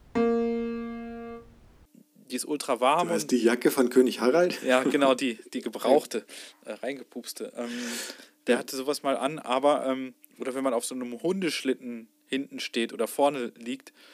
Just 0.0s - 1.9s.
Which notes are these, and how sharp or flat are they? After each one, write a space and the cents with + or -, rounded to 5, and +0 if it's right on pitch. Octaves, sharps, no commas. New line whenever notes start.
A#3 -5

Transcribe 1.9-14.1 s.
Die ist ultra warm Du hast die Jacke von König Harald? ja, genau, die, die gebrauchte, äh, reingepupste. Ähm, der hatte sowas mal an, aber, ähm, oder wenn man auf so einem Hundeschlitten hinten steht oder vorne liegt,